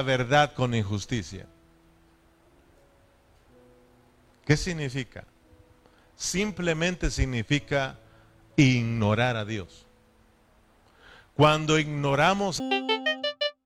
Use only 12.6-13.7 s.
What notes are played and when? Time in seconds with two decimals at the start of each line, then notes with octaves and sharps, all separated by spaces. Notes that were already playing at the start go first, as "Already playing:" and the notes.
Already playing: C4
12.71 G4
12.89 A4
13.06 D#5
13.24 D5
13.41 D5